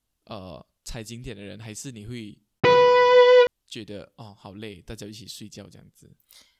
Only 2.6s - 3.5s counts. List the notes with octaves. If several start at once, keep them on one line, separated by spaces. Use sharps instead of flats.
B4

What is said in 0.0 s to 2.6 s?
呃踩景点的人，还是你会